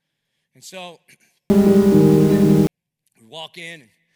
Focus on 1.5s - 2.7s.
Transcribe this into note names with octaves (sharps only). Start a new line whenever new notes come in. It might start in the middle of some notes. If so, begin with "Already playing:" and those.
Already playing: G3 G#3
G3
D#3
G#3
G3
D#3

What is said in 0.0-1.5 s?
And so